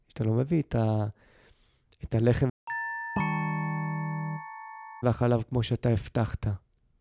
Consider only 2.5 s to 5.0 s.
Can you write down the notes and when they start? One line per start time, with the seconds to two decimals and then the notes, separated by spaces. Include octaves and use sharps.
2.67 A#5 A6
3.16 D#3 G3 A5 C#6 C#7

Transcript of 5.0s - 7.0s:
והחלב כמו שאתה הבטחת.